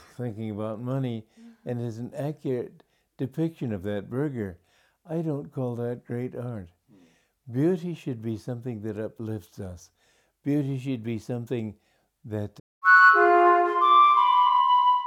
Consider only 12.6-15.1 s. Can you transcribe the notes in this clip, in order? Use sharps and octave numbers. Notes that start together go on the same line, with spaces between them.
C#6 E6 F#6
F4 G#4
C6
D6
B5